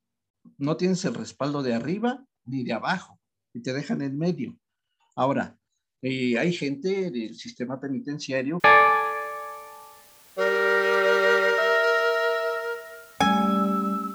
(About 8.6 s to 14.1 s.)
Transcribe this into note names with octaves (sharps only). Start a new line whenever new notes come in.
A4 D5 G#5
G3 A#4
E5
G3 A3 A#3 C#4 G#5 E6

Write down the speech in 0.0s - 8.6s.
No tienes el respaldo de arriba ni de abajo y te dejan en medio. Ahora, eh, hay gente del sistema penitenciario